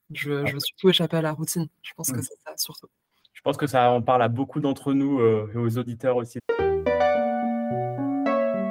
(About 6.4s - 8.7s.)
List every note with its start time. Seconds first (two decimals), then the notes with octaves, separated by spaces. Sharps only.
6.49 A#4
6.59 E2 G4
6.86 B3 B4 D5
7.00 D5 F#5
7.15 A#3
7.43 A#3
7.71 B2
7.98 C#4
8.26 A#3 C#5 E5
8.54 G3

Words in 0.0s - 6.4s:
Je, veux surtout échapper à la routine. Je pense que c'est ça surtout. Je pense que ça en parle à beaucoup d'entre nous euh, et aux auditeurs aussi